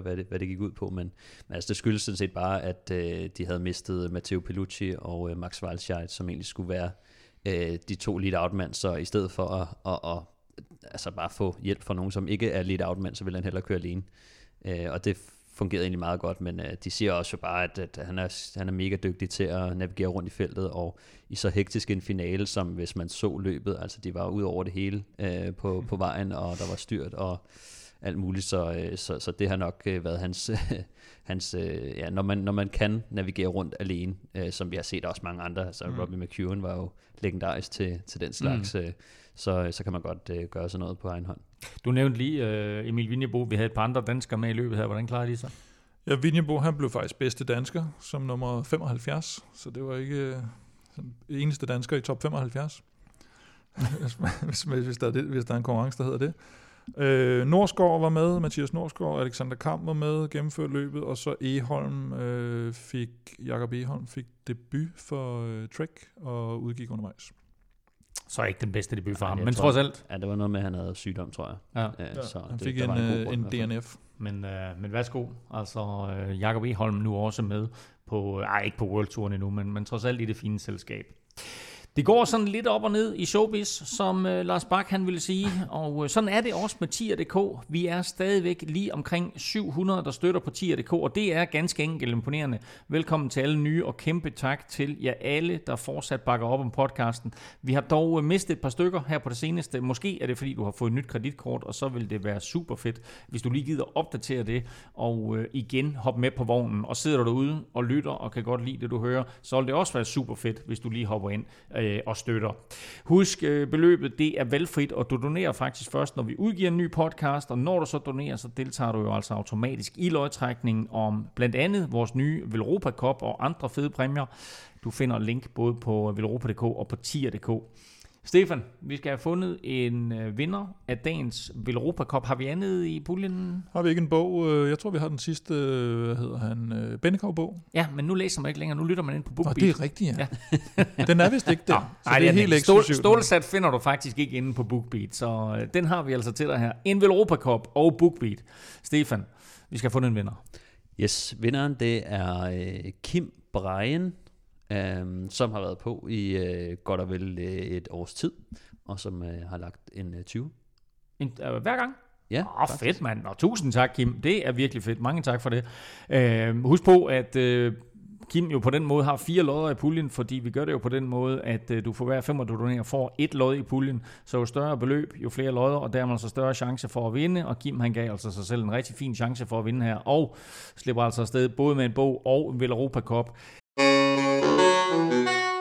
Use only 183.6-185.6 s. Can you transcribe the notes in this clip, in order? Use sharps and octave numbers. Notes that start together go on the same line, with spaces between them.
C#3
C#3
D2
F#3
E3
B2
F#4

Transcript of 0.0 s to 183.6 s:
hvad det, hvad det gik ud på. Men, men altså, det skyldes sådan set bare, at øh, de havde mistet Matteo Pellucci og øh, Max Walscheid, som egentlig skulle være øh, de to lead out -mand. Så i stedet for at, at, at, altså bare få hjælp fra nogen, som ikke er lead out -mand, så ville han hellere køre alene. Øh, og det fungerede egentlig meget godt, men øh, de siger også jo bare, at, at han, er, han er mega dygtig til at navigere rundt i feltet, og i så hektisk en finale, som hvis man så løbet, altså de var ud over det hele øh, på, på vejen, og der var styrt, og alt muligt, så, øh, så, så det har nok øh, været hans, hans øh, ja, når man, når man kan navigere rundt alene, som vi har set også mange andre, altså mm. Robbie McEwen var jo legendarisk til, til den slags, mm. så, så kan man godt gøre sådan noget på egen hånd. Du nævnte lige Emil Vinjebo, vi havde et par andre danskere med i løbet her, hvordan klarede de sig? Ja, Vinjebo, han blev faktisk bedste dansker som nummer 75, så det var ikke øh, eneste dansker i top 75, hvis, hvis, hvis, der er det, hvis der er en konkurrence, der hedder det. Øh, Norsgaard var med, Mathias Norsgaard, Alexander Kamp var med, gennemført løbet, og så Eholm øh, fik, Jakob Eholm fik debut for øh, Trek og udgik undervejs. Så ikke den bedste debut for ham, jeg men tror- trods alt. Ja, det var noget med, at han havde sygdom, tror jeg. Ja. Ja, så Han det, fik der en, var god øh, grund en. DNF. Men, øh, men værsgo, altså øh, Jakob Eholm nu også med på, ej ikke på World Touren endnu, men, men trods alt i det fine selskab. Det går sådan lidt op og ned i showbiz, som øh, Lars Bak han ville sige, og øh, sådan er det også med tier.dk. Vi er stadigvæk lige omkring 700, der støtter på tier.dk, og det er ganske enkelt imponerende. Velkommen til alle nye, og kæmpe tak til jer alle, der fortsat bakker op om podcasten. Vi har dog øh, mistet et par stykker her på det seneste. Måske er det, fordi du har fået et nyt kreditkort, og så vil det være super fedt, hvis du lige gider opdatere det, og øh, igen hoppe med på vognen, og sidder du derude og lytter, og kan godt lide det, du hører, så vil det også være super fedt, hvis du lige hopper ind øh, Øh, og støtter. Husk, øh, beløbet det er valgfrit, og du donerer faktisk først, når vi udgiver en ny podcast, og når du så donerer, så deltager du jo altså automatisk i lodtrækningen om blandt andet vores nye Velropa Cup og andre fede præmier. Du finder link både på velropa.dk og på tier.dk. Stefan, vi skal have fundet en øh, vinder af dagens Velropa Cup. Har vi andet i puljen? Har vi ikke en bog? Øh, Jeg tror, vi har den sidste, øh, hvad hedder han, Bennekov-bog. Ja, men nu læser man ikke længere. Nu lytter man ind på Nå, BookBeat. det er rigtigt, ja. ja. den er vist ikke der. Nå, nej, det er helt den. Stål, eksklusivt. Stålsat finder du faktisk ikke inde på BookBeat, så den har vi altså til dig her. En Velropa Cup og BookBeat. Stefan, vi skal have fundet en vinder. Yes, vinderen det er Kim Breien, øh, som har været på i øh, godt og vel øh, et års tid, og som øh, har lagt en øh, 20. En, øh, hver gang? Ja, Åh, oh, fedt mand. Og tusind tak, Kim. Det er virkelig fedt. Mange tak for det. Øh, husk på, at øh, Kim jo på den måde har fire lodder i puljen, fordi vi gør det jo på den måde, at øh, du for hver femmer, du donerer, får et lod i puljen. Så jo større beløb, jo flere lodder, og dermed så større chance for at vinde. Og Kim han gav altså sig selv en rigtig fin chance for at vinde her, og slipper altså afsted både med en bog og en Velropa Cup.